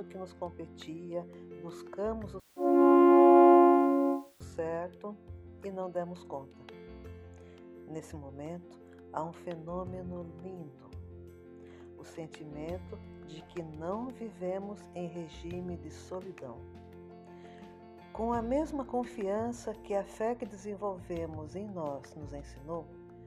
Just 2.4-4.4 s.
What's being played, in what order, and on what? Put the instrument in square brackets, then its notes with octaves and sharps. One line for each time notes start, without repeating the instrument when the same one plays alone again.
[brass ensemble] C#4 F4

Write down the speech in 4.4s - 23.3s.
certo e não demos conta. Nesse momento, há um fenômeno lindo: o sentimento de que não vivemos em regime de solidão. Com a mesma confiança que a fé que desenvolvemos em nós nos ensinou,